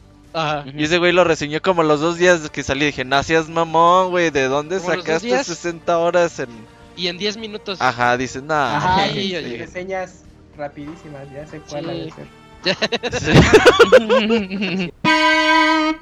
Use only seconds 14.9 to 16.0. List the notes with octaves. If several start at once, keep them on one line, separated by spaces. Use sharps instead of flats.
D#4 B5 G6 C#7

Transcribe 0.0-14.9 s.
Ajá. Y ese güey lo reseñó como los dos días que salí. Dije, no seas mamón, güey. ¿De dónde ¿Como los dos sacaste días? 60 horas en.? Y en 10 minutos. Ajá, dice, nah. Ajá, sí, y reseñas rapidísimas, ya sé cuál Sí. ha de ser. Sí.